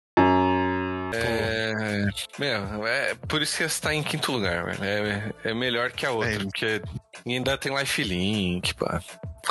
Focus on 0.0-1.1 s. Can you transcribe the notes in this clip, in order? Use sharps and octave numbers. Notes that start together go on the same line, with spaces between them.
F#2